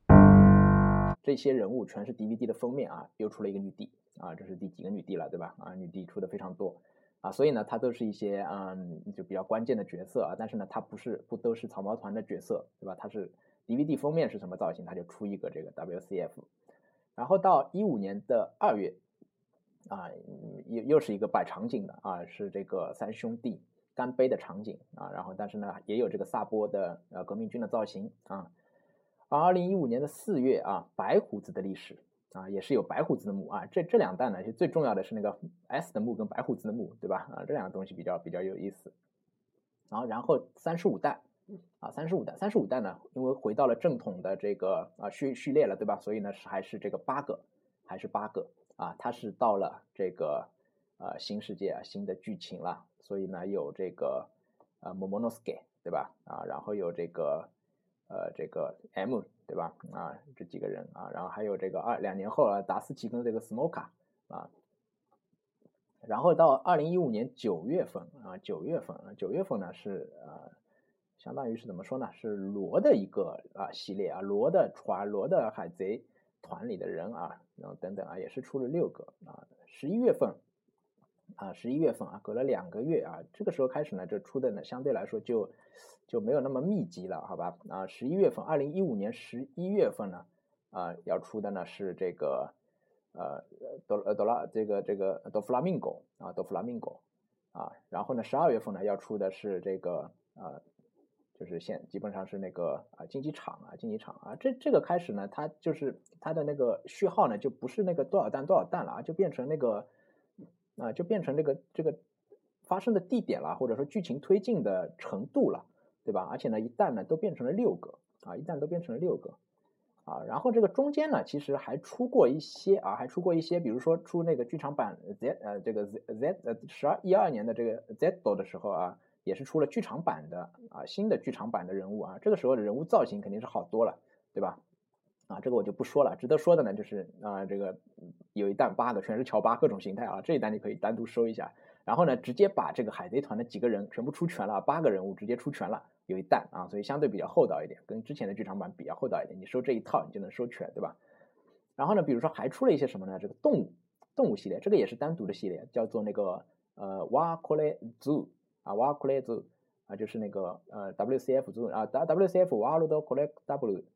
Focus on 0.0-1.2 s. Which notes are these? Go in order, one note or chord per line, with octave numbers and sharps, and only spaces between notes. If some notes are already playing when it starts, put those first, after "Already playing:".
G1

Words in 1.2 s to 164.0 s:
这些人物全是 DVD 的封面啊。又出了一个女帝啊，这是第几个女帝了，对吧？啊，女帝出的非常多啊，所以呢，它都是一些嗯，就比较关键的角色啊。但是呢，它不是不都是草帽团的角色，对吧？它是 DVD 封面是什么造型，它就出一个这个 WCF。然后到一五年的二月。啊，又又是一个摆场景的啊，是这个三兄弟干杯的场景啊，然后但是呢，也有这个萨波的呃革命军的造型啊。而二零一五年的四月啊，白胡子的历史啊，也是有白胡子的墓啊。这这两弹呢，就最重要的是那个 S 的墓跟白胡子的墓，对吧？啊，这两个东西比较比较有意思。然后然后三十五弹啊，三十五弹，三十五弹呢，因为回到了正统的这个啊序序列了，对吧？所以呢是还是这个八个，还是八个啊，它是到了这个呃新世界啊新的剧情了，所以呢有这个 呃 Momonosuke 对吧？啊，然后有这个。呃，这个 M 对吧？啊，这几个人啊，然后还有这个二两年后啊，达斯奇跟这个 Smoka 啊，然后到二零一五年九月份啊，九月份啊，九月份呢是呃，相当于是怎么说呢？是罗的一个啊系列啊，罗的船，罗的海贼团里的人啊，然后等等啊，也是出了六个啊，十一月份。啊，十一月份啊，隔了两个月啊，这个时候开始呢，这出的呢相对来说就就没有那么密集了，好吧？啊，十一月份，二零一五年十一月份呢，啊，要出的呢是这个呃，多呃多拉这个这个多弗拉明戈啊，多弗拉明戈啊，然后呢，十二月份呢要出的是这个呃，就是现基本上是那个啊竞技场啊竞技场啊，这这个开始呢，它就是它的那个序号呢就不是那个多少弹多少弹了啊，就变成那个。啊，就变成这个这个发生的地点了，或者说剧情推进的程度了，对吧？而且呢，一旦呢都变成了六个啊，一旦都变成了六个 啊，然后这个中间呢，其实还出过一些啊，还出过一些，比如说出那个剧场版 Z 呃这个 Z Z 呃十二一二年的这个 Z 多的时候啊，也是出了剧场版的啊新的剧场版的人物啊，这个时候的人物造型肯定是好多了，对吧？啊，这个我就不说了。值得说的呢，就是啊，这个有一弹八个，全是乔巴各种形态啊。这一弹你可以单独收一下。然后呢，直接把这个海贼团的几个人全部出全了，八个人物直接出全了，有一弹啊，所以相对比较厚道一点，跟之前的剧场版比较厚道一点。你收这一套，你就能收全，对吧？然后呢，比如说还出了一些什么呢？这个动物 动物系列，这个也是单独的系列，叫做那个呃瓦库雷 zoo 啊瓦库雷族 啊，就是那个呃 WCF 族啊 WCF 瓦鲁多 collect W。